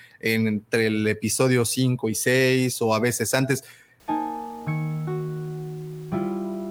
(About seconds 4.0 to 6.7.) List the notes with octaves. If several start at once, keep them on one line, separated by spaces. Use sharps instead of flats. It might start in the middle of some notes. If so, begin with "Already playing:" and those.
A#3 D#4 G#5 A5
D#3 E6 G#6 C#7
F#4
G3 E4 F4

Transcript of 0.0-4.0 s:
entre el episodio 5 y 6 o a veces antes.